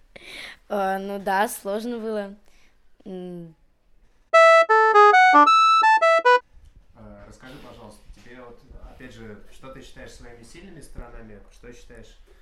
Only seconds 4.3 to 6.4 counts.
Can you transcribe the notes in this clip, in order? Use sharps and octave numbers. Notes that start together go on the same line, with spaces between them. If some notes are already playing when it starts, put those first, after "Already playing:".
E5
A4
G#4
F#5
D4
E6
A5
E5
B4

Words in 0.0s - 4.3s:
А, Ну да, сложно было. Э,